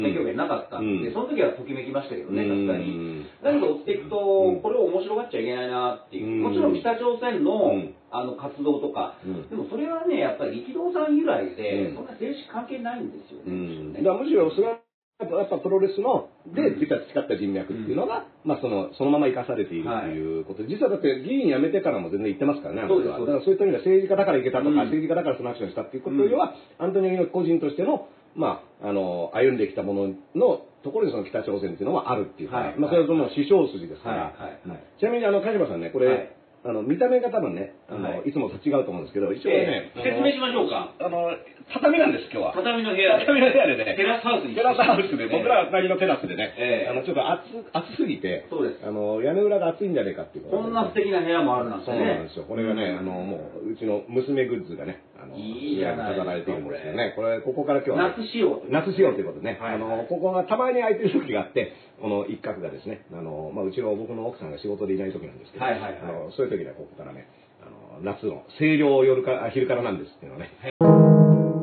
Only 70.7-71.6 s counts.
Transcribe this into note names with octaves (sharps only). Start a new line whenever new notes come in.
D#3 E3 G#3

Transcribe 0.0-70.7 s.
選挙権なかったんで、うん。その時はときめきましたけどね、うん。確かに。だけど追っていくと、うん。これを面白がっちゃいけないなっていう。うん。もちろん北朝鮮の,、うんあの活動とか、うん。でもそれはね、やっぱり力道山由来で、うん。そんな政治関係ないんですようね。ん、だからむしろそれはやっぱプロレスので培った人脈っていうのが、まあ、そのそのまま生かされているということ。で、実はだって議員辞めてからも全然言ってますからね、そうですだからそういった意味では政治家だから行けたとか、うん。政治家だからそのアクションしたっていうことよりは、アントニオ猪木個人としての,、まあ、あの歩んできたもののところにその北朝鮮っていうのもあるっていうか、はい。まあ、それはその師匠筋ですから、はい。はい。はい。ちなみにあの鹿島さんね、これ、はいあの見た目が多分ねあの、はいい、つもと違うと思うんですけど、一応ね、あの説明しましょうか。あの畳なんです、今日は。畳の部屋で。畳の部屋でね。テラスハウスにテラスハウスで、僕らなりのテラスでね、ええあの、ちょっと暑、暑すぎて、そうですあの、屋根裏が暑いんじゃねえかっていうことでこんな素敵な部屋もあるなんてそうね。なんですよ。これがね、あの、もう、うちの娘グッズがね、あの、いいじゃない飾られ。ているんですよね。これ、ここから今日はね、夏仕様という夏仕様ということでね、はい。あの、ここがたまに空いてる時があって、この一角がですね、あの、まあ、うちの僕の奥さんが仕事でいない時なんですけど、はいはいはい。あのそういう時にはここからね、あの、夏の清涼夜か昼からなんですっていうのをね